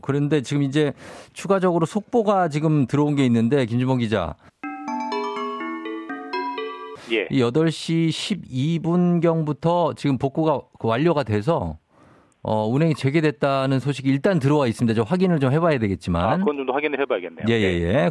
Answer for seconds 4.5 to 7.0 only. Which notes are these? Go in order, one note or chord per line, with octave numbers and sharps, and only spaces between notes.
D4
B3 A5
A5
G#4 B5
D6
B3 C#6
E4
A4
C#4
F#4 B5
A4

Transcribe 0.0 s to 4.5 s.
그런데 지금 이제 추가적으로 속보가 지금 들어온 게 있는데, 김준범 기자.